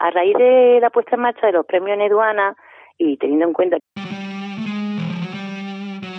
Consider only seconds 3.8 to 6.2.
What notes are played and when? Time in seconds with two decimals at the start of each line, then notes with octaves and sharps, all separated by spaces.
3.97 G3
4.05 F#3
4.12 G3
4.58 A3
4.66 G#3
4.98 E3
5.10 F3
5.22 F#3
5.34 G3
6.03 F#3